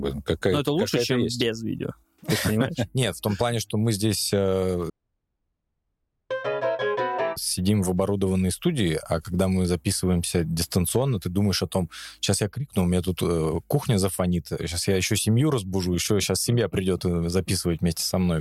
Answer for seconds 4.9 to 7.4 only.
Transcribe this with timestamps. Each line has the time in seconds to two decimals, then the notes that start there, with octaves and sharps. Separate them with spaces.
6.31 C5
6.44 C#3 C#4 B4 D#5
6.61 C#4 E4 A#4 C5
6.79 G#3 C#4 C5 G#5
6.97 B3 C4 F#4
7.18 E3 A3 G4 A#5